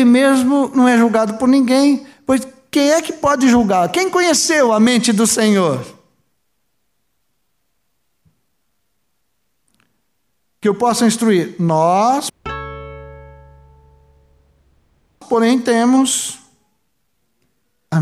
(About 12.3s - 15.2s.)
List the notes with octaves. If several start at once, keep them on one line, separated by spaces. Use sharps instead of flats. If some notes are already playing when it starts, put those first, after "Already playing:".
C#2 A4 C#5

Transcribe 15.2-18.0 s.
porém, temos a